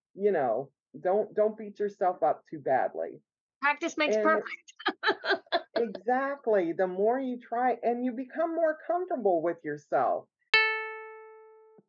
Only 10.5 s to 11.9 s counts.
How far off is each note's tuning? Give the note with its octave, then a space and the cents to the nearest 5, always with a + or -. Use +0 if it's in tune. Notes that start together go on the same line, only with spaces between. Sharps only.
A4 -5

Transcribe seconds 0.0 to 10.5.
You know, don't don't beat yourself up too badly. Practice makes and perfect. exactly. The more you try and you become more comfortable with yourself.